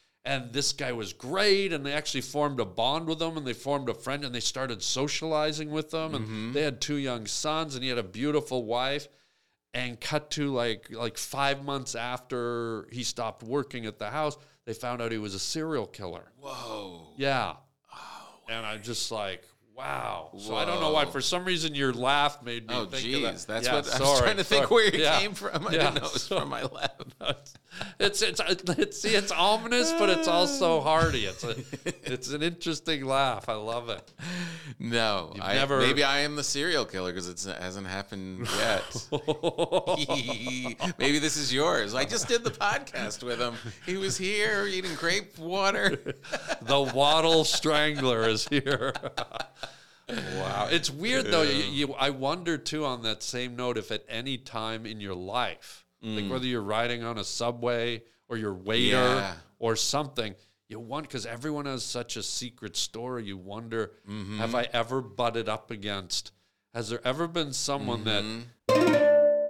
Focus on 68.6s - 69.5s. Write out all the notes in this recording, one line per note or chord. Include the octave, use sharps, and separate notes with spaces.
C5
D#4
F4
D#4
D4